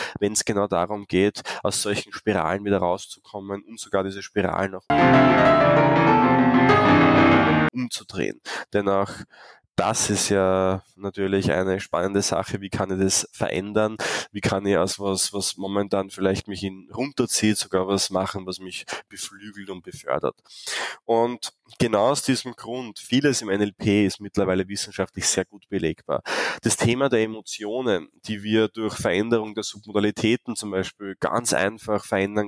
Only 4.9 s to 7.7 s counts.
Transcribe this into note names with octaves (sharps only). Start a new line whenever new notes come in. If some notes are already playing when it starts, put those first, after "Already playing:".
Already playing: D2 F5
C3 F3
D2 E5
C3 F3
D#5
D2 E5
C#3 E3 D5
D2 A#4
C#3 E3
E2 A4
C3 F3
E2
C3 F3
G#1 G#4
G2 E3
G#1
G2 E3
D#2
D#3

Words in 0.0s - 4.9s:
wenn es genau darum geht, aus solchen Spiralen wieder rauszukommen und sogar diese Spiralen auch